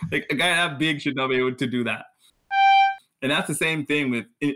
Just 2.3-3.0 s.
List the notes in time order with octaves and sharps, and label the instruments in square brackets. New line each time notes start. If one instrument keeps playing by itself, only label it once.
[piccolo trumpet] G5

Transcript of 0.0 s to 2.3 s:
Like a guy that big should not be able to do that.